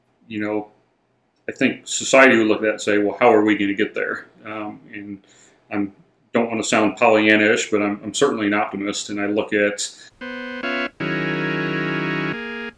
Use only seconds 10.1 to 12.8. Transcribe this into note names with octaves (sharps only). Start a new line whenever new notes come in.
B3 C5
B3 C#4 F4 C#5 E5 F5
D#3 F#3 C#4 E4 G#4 A#4
A#3 G#4